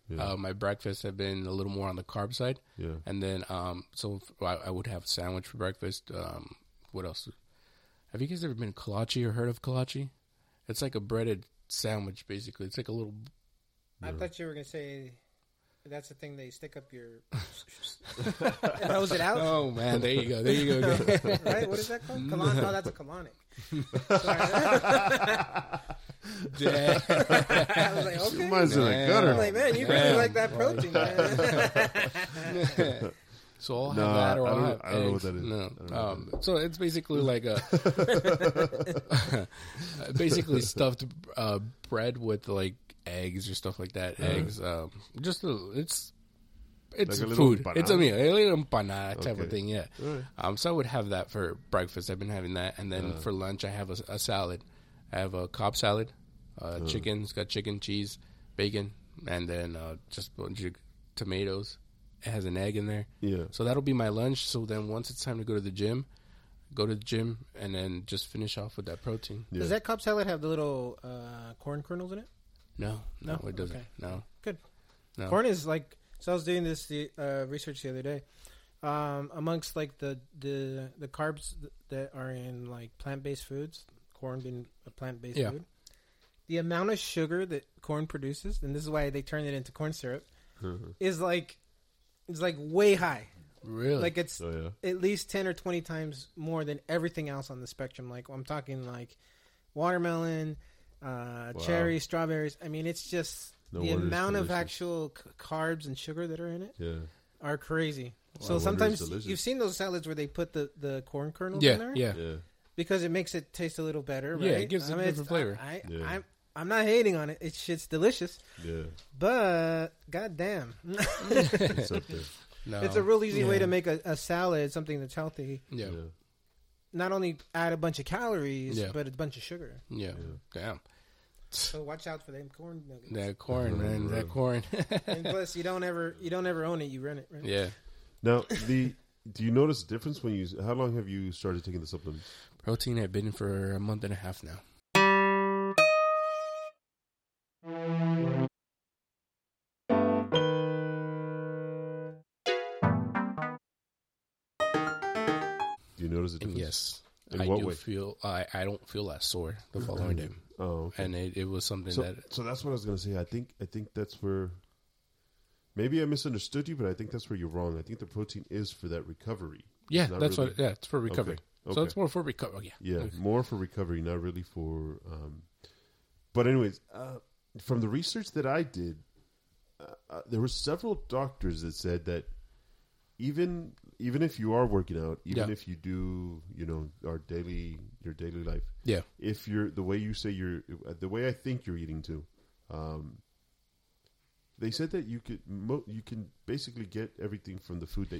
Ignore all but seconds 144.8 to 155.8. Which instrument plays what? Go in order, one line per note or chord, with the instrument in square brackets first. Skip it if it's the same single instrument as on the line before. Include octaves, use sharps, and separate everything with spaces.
[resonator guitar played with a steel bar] G3
D#5
[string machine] E3
C3
[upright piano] G2 A3 B3
D#3 B4 G7
[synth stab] F#4 G#4 B4 F5
G2 A#2 E3 G3 A3 B3
G3 A#3 C4
D#3 B3
[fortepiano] D#5
D#3
F6
G4
A3
D#3
G4
G#5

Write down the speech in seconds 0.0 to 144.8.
Yeah. Uh, my breakfast have been a little more on the carb side. Yeah. And then, um, so I, I, would have a sandwich for breakfast. Um, what else? Have you guys ever been kolache or heard of kolache? It's like a breaded sandwich, basically. It's like a little I thought you were gonna say that's the thing they stick up your and hose it out. Oh man, there you go, there you go. right? What is that called? Colon- no, that's a colonic. Yeah. I was like, okay. Mine's in a gutter. I'm like, man, you really like that protein, man. So I'll have that, or I I'll have I don't know what that is. No, um, so it's basically like a basically stuffed uh, bread with like eggs or stuff like that. Uh-huh. Eggs, um, just a, it's it's like food. It's a meal, a little empanada type okay. of thing. Yeah. Right. Um, so I would have that for breakfast. I've been having that, and then uh. for lunch I have a, a, salad. I have a Cobb salad, uh, uh. chicken. It's got chicken, cheese, bacon, and then uh, just a bunch of tomatoes. It has an egg in there. Yeah. So that'll be my lunch. So then once it's time to go to the gym, go to the gym and then just finish off with that protein. Yeah. Does that Cobb salad have the little uh, corn kernels in it? No, no, no? it doesn't. Okay. No, good. No. Corn is like so. I was doing this the uh, research the other day. Um, amongst like the the the carbs that are in like plant based foods, corn being a plant based yeah. food, the amount of sugar that corn produces, and this is why they turn it into corn syrup, mm-hmm. is like it's like way high. Really? Like it's oh, yeah. at least ten or twenty times more than everything else on the spectrum. Like I'm talking like watermelon, uh, wow. cherries, strawberries. I mean, it's just no the amount of actual c- carbs and sugar that are in it yeah. are crazy. Well, so sometimes you've seen those salads where they put the, the corn kernels yeah, in there, yeah, yeah, because it makes it taste a little better. Right? Yeah, it gives I mean, a different flavor. I, I, I'm, I'm not hating on it. It's shit's delicious. Yeah, but goddamn, it's, no. it's a real easy yeah. way to make a, a, salad something that's healthy. Yeah. Yeah. Not only add a bunch of calories, but a bunch of sugar. Yeah. Damn. So watch out for them corn nuggets. That corn, mm-hmm. man. That mm-hmm. corn. and plus, you don't ever you don't ever own it. You rent it, right? Yeah. Now the do you notice a difference when you? How long have you started taking the supplements? Protein. I've been for a month and a half now.